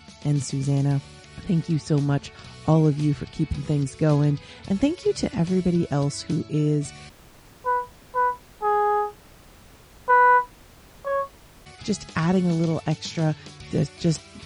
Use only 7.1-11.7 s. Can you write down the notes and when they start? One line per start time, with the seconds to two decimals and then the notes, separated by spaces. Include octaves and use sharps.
7.66 B4
8.15 B4
8.62 G#4
10.09 B4
11.05 C#5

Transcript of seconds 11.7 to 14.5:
just adding a little extra, just